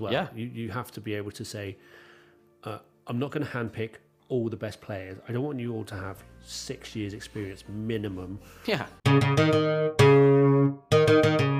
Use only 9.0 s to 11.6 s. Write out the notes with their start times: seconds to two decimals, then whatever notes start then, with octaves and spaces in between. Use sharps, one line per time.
9.06 C#3
9.21 C#3
9.37 D#3
9.53 D#3
9.99 C#3
10.92 D#3
11.08 D#3
11.23 D#3
11.39 C#3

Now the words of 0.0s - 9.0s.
well. Yeah. You, you have to be able to say, uh, I'm not going to handpick all the best players. I don't want you all to have six years' experience minimum Yeah.